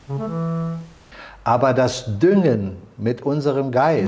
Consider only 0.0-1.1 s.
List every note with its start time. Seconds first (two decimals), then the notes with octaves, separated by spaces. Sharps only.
0.09 C#3
0.18 A3
0.28 E3